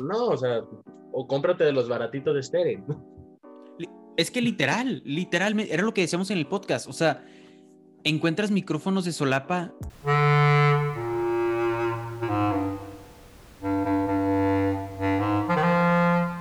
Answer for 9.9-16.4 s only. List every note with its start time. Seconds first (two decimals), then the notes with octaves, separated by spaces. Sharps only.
10.06 D3
10.94 A#2
12.21 A#2
12.29 G#2
12.51 G2
13.62 G2
13.85 G2
14.07 G2
14.97 G2
15.20 G#2
15.49 F3
15.56 D#3
15.63 F3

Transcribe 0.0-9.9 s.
No, o sea, o cómprate de los baratitos de estéreo. Es que literal, literalmente, era lo que decíamos en el podcast. O sea, encuentras micrófonos de solapa